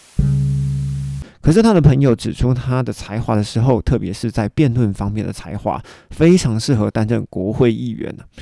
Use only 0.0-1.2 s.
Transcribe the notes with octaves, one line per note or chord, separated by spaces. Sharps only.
C#2 C#3 G3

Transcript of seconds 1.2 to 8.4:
可是他的朋友指出他的才华的时候，特别是在辩论方面的才华，非常适合担任国会议员